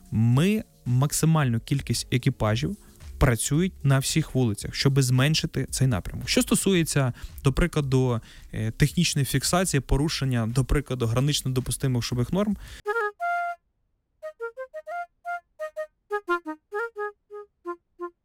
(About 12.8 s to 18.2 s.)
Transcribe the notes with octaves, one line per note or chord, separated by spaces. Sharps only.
G#4
A#4
G#4
F5
D#5
A#4
C5
D#5
D#5
F5
F5
D#5
D#5
G#4
F4
D#4
G#4
A#4
G#4
G#4
F4
F4